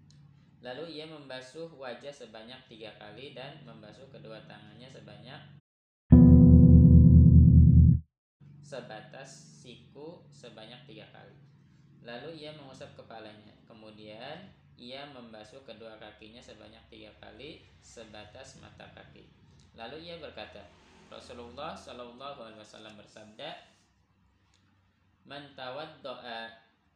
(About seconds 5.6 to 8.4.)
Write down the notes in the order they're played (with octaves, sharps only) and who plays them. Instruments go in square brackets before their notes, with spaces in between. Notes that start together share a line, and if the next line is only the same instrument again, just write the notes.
[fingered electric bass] E1 D#2 F3 B3